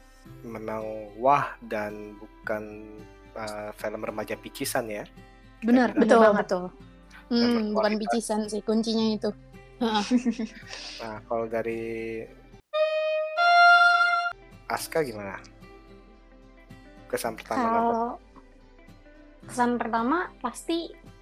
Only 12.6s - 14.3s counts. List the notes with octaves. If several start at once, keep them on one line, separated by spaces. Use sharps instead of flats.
D#5
F5 F6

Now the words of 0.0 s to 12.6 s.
memang wah dan bukan uh, film remaja picisan ya. Bener betul banget betul hmm, bukan bicisan sih kuncinya itu Heeh. Nah, kalau dari